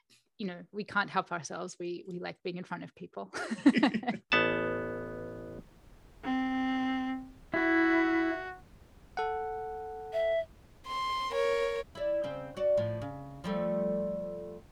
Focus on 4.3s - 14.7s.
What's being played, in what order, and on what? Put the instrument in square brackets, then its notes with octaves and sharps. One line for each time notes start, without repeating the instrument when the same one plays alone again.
[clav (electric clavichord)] A1 B3 A5
[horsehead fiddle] C4
[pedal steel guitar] E4 [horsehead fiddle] F#4
[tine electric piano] A4 F#5
[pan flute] E5
[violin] C6
A#4 C#5
[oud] E4 D5
C#3 C4
F#4 D5
A2 F3
C#3
F3 G3 A3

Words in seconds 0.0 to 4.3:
you know we can't help ourselves. We we like being in front of people.